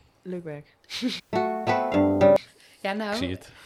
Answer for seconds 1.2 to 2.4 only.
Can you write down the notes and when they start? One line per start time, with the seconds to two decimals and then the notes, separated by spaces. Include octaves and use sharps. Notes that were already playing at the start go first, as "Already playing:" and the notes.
1.33 A3 F#4
1.67 A3 B3 C4 B4
1.92 G2 F5
2.21 C#3 G3